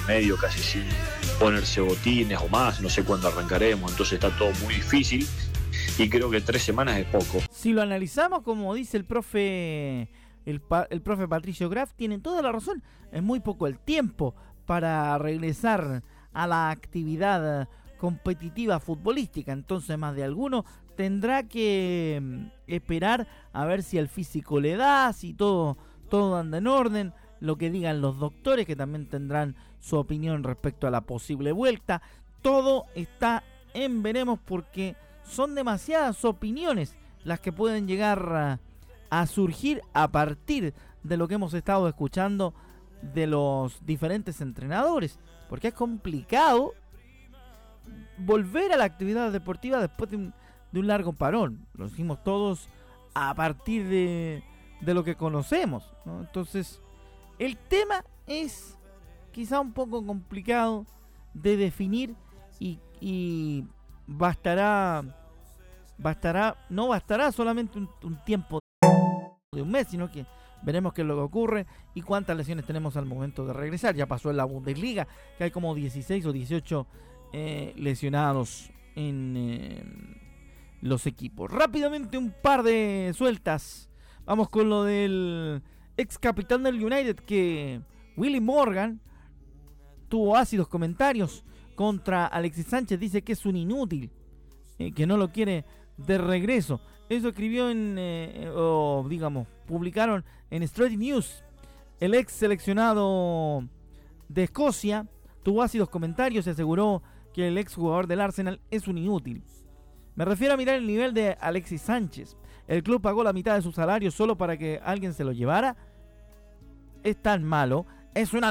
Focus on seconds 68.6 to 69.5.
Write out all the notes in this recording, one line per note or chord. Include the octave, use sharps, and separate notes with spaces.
E3 F#3 A5